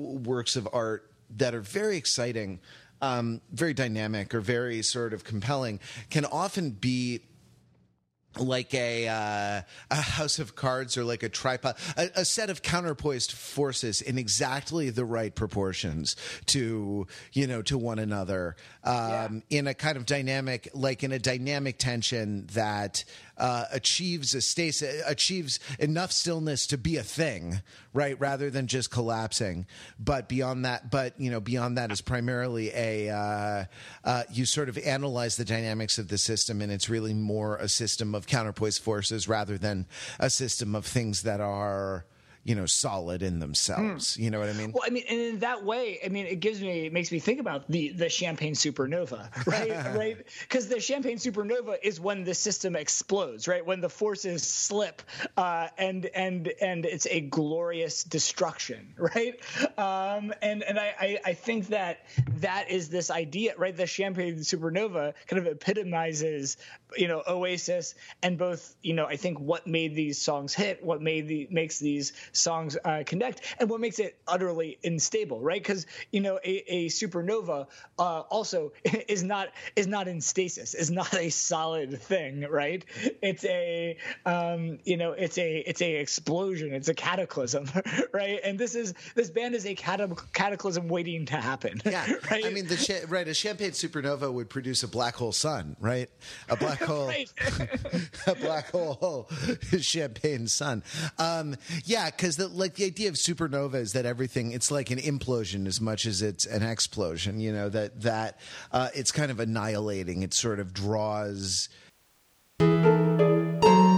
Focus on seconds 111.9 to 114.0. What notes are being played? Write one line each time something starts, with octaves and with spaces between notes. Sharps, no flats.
E3 G#4
D#4 A4 A#4
G#4 D5
F#3 A4 C5 A#5